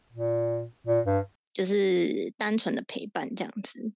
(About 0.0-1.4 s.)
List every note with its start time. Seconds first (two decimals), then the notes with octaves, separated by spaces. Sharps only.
0.12 A#2
0.87 A#2
1.05 G2